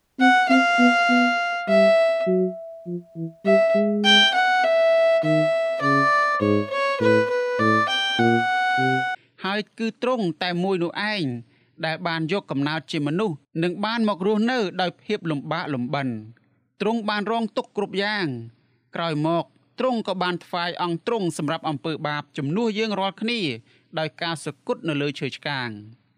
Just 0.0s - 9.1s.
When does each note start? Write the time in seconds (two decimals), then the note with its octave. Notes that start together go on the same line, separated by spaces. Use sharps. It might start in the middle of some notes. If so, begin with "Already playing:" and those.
0.19 C4 F#5
0.49 C4 F5
0.79 B3
1.09 B3
1.68 G3 E5
2.27 F#3
2.86 F3
3.16 E3
3.45 G3 E5
3.75 G#3
4.04 G5
4.34 F#5
4.63 E5
5.23 D#3 E5
5.82 C#3 D5
6.41 G#2 C#5
6.70 C#5
7.00 A2 B4
7.30 B4
7.59 A2 D5
7.89 G5
8.18 A#2 F#5
8.78 C3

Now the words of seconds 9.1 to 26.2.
ហើយគឺទ្រង់តែមួយនោះឯងដែលបានយកកំណើតជាមនុស្សនិងបានមករស់នៅដោយភាពលំបាកលំបិនទ្រង់បានរងទុក្ខគ្រប់យ៉ាងក្រោយមកទ្រង់ក៏បានថ្វាយអង្គទ្រង់សម្រាប់អំពើបាបជំនួសយើងរាល់គ្នាដោយការសគត់នៅលើឈើឆ្កាង